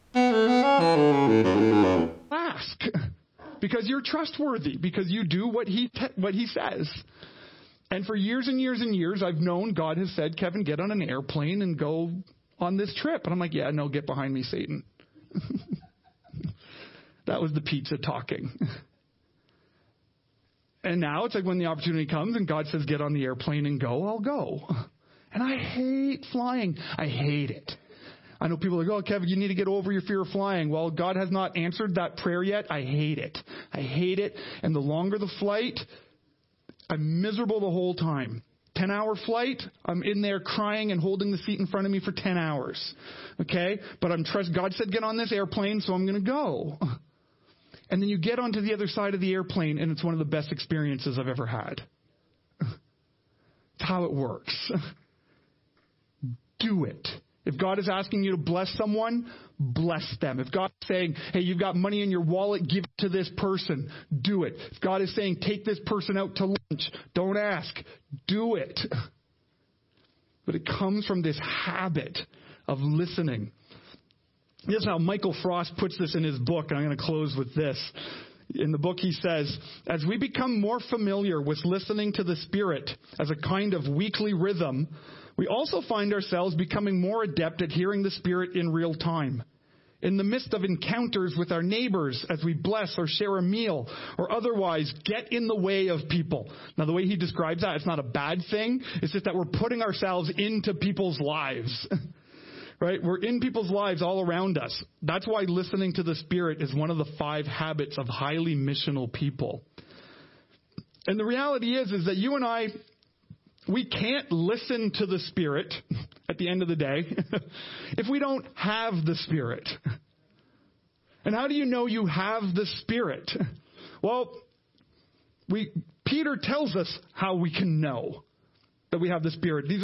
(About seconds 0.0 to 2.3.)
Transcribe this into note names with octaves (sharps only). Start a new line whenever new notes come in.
B3
A3
B3
C#4
E3
D3
C#3
A2
F#2
G#2
A2
G#2
F#2
E2